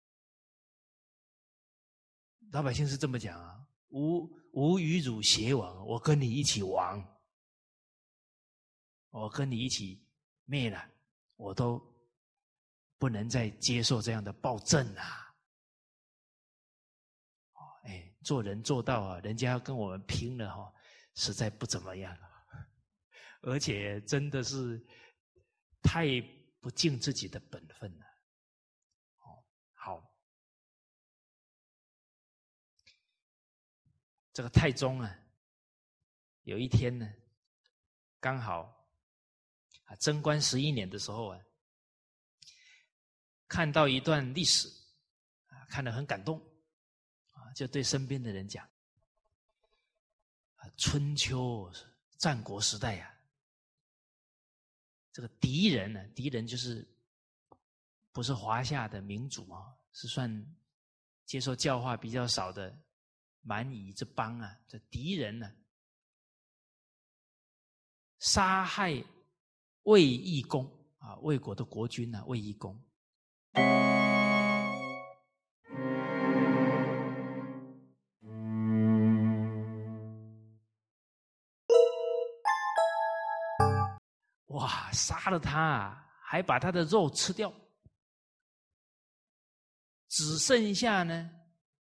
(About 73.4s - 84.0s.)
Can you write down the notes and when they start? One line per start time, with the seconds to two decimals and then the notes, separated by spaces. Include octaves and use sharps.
73.57 C3 G#3 C#5 E5 F#5 C#6 B6 G7
75.70 C3 D#3 G3 C#4 A#4 C5
78.26 A2 A3
81.70 A#4 B4 E5
82.45 G#5 A5 C6 A6
82.76 E5 G#5 A5 G#6
83.59 G2 C3 A4 G5 G#5 D6